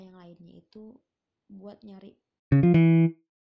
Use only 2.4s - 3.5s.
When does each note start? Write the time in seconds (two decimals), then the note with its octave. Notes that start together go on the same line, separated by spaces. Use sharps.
2.52 C#3
2.63 F3
2.74 E3